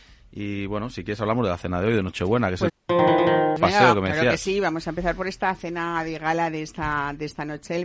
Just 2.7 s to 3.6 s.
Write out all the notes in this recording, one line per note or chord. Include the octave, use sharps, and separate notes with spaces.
F3
D#3
E3
F3
D#3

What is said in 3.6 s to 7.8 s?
el paseo venga, que me claro que decías. sí, vamos a empezar por esta cena de gala de esta, de esta noche, el